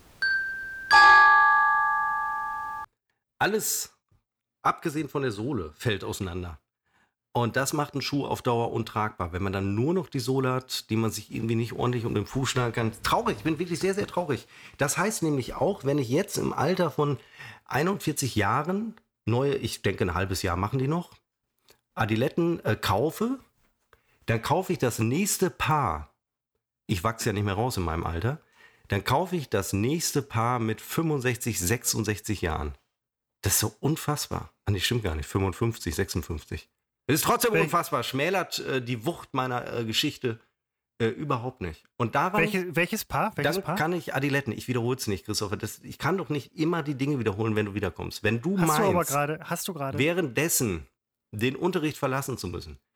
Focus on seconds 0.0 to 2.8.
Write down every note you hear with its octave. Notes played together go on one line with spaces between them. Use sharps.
G6
G#5 A5 D6 G#6